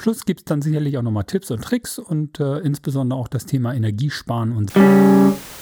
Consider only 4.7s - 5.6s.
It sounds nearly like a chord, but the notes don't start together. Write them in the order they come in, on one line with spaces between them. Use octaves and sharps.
G3 C#4 C#3